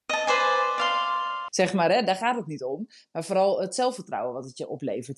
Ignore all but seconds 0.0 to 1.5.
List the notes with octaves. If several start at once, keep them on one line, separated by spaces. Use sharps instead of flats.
D#5 A5
B4 C5 D5 G#5
D5 F5 C6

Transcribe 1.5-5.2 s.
Zeg maar, hè, daar gaat het niet om. Maar vooral het zelfvertrouwen wat het je oplevert.